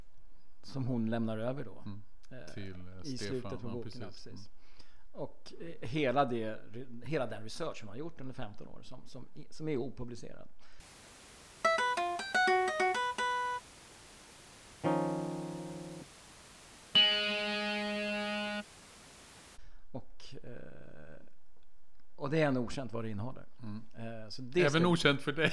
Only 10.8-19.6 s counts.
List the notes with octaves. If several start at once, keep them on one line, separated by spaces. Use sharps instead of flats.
E5
B4
F4
G5
F#5
F#4
D#5
F#4
B4
B4
D#3 F3 C#4 D#4
G#3 F#7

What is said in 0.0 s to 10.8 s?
som hon lämnar över då. Mm. Eh, Till, eh, I Stefan, slutet på boken. Ja, precis. precis. Och eh, hela, det, hela den research hon har gjort under 15 år som, som, som är opublicerad.